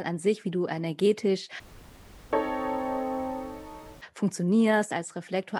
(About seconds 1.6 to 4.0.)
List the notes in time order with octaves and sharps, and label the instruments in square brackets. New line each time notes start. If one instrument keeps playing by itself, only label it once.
[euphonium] C4 [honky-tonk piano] D#4 A4 C#5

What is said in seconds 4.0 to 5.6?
funktionierst als Reflektor.